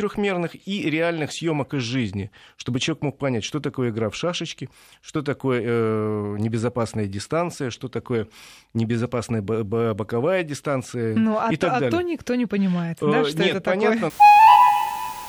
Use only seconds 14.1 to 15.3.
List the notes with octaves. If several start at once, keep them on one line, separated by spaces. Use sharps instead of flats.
G#5
A5
B5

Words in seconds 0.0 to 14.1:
трехмерных и реальных съемок из жизни, чтобы человек мог понять, что такое игра в шашечки, что такое э, небезопасная дистанция, что такое небезопасная бо- бо- боковая дистанция Ну, а, и то, так а далее. то никто не понимает, Э, да, что Нет, это понятно, такое.